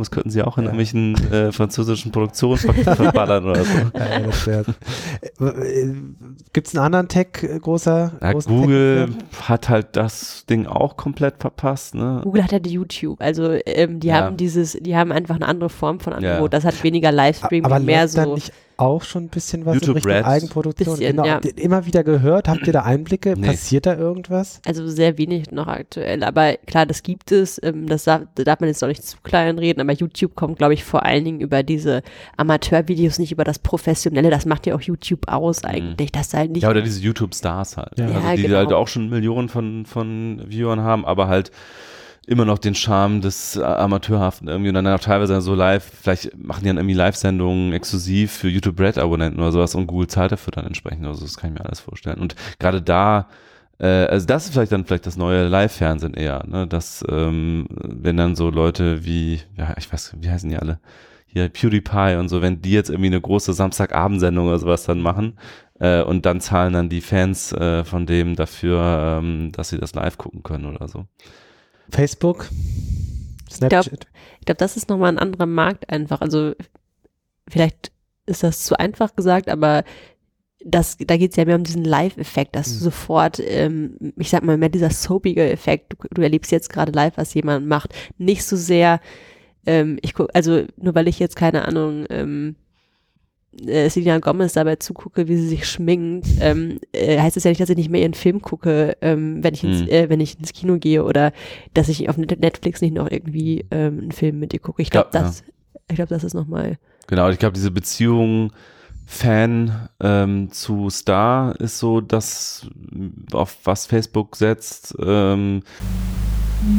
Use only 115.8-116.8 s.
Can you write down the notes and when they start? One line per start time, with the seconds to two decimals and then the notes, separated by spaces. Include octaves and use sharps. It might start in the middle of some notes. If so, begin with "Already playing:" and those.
Already playing: G#1 F#3
116.15 G#1
116.62 G#3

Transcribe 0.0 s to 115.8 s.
Das könnten sie auch in irgendwelchen äh, französischen Produktionen verballern oder so. Ja, äh, Gibt es einen anderen Tech äh, großer? Ja, Google hat halt das Ding auch komplett verpasst. Ne? Google hat ja die YouTube. Also ähm, die ja. haben dieses, die haben einfach eine andere Form von Angebot. Ja. Das hat weniger Livestream, aber mehr so. Nicht auch schon ein bisschen was YouTube in Richtung Red. Eigenproduktion? Bisschen, genau, ja. Immer wieder gehört? Habt ihr da Einblicke? Nee. Passiert da irgendwas? Also sehr wenig noch aktuell. Aber klar, das gibt es. Ähm, das darf, da darf man jetzt noch nicht zu klein reden. Aber YouTube kommt, glaube ich, vor allen Dingen über diese Amateurvideos, nicht über das Professionelle. Das macht ja auch YouTube aus mhm. eigentlich. Das halt nicht. Ja, oder diese YouTube-Stars halt. Ja. Also die, genau. halt auch schon Millionen von, von Viewern haben, aber halt immer noch den Charme des äh, Amateurhaften irgendwie und dann auch teilweise so live, vielleicht machen die dann irgendwie Live-Sendungen exklusiv für YouTube Red Abonnenten oder sowas und Google zahlt dafür dann entsprechend. Also das kann ich mir alles vorstellen. Und gerade da äh, also das ist vielleicht dann vielleicht das neue Live-Fernsehen eher, ne? Dass, ähm, wenn dann so Leute wie, ja, ich weiß, wie heißen die alle? Hier PewDiePie und so, wenn die jetzt irgendwie eine große Samstagabendsendung oder sowas dann machen, äh, und dann zahlen dann die Fans äh, von dem dafür, ähm, dass sie das live gucken können oder so. Facebook, Snapchat. Ich glaube, glaub, das ist nochmal ein anderer Markt einfach. Also vielleicht ist das zu einfach gesagt, aber das, da geht es ja mehr um diesen Live-Effekt, dass mhm. du sofort, ähm, ich sag mal, mehr dieser soapige Effekt, du, du erlebst jetzt gerade live, was jemand macht, nicht so sehr, ähm, ich guck, also nur weil ich jetzt keine Ahnung, ähm, äh, Selena Gomez dabei zugucke, wie sie sich schminkt, ähm, äh, heißt es ja nicht, dass ich nicht mehr ihren Film gucke, ähm, wenn ich ins, mhm. äh, wenn ich ins Kino gehe oder dass ich auf Netflix nicht noch irgendwie ähm, einen Film mit ihr gucke. Ich glaube, das, ja. ich glaube, das ist nochmal. Genau, ich glaube, diese Beziehung Fan ähm, zu Star ist so das, auf was Facebook setzt, ähm,